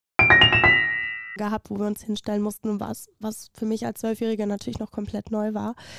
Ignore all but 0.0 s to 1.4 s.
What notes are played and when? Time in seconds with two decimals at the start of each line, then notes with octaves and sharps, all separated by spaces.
0.19 D7
0.30 A#6
0.41 F7
0.53 E7
0.64 B6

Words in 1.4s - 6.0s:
gehabt, wo wir uns hinstellen mussten, was, was für mich als Zwölfjähriger natürlich noch komplett neu war.